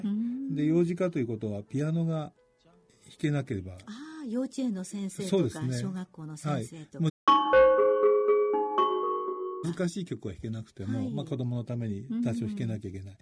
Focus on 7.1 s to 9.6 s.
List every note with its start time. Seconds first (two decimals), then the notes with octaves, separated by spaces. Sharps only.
7.28 D#4 C#6
7.53 C5
7.78 G#4
8.03 G#4
8.28 G#4
8.53 D#4
8.78 F#4 C#6
9.03 A#4
9.28 F#4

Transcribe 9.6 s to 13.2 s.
難しい曲は弾けなくても、はいまあ子供のために多少弾けなきゃいけない。